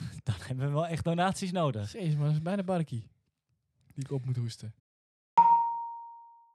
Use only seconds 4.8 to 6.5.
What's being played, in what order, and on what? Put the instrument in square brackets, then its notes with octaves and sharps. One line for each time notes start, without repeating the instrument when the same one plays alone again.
[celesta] A#5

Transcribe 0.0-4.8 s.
dan hebben we wel echt donaties nodig. Jezus, maar dat is bijna barkie. Die ik op moet hoesten.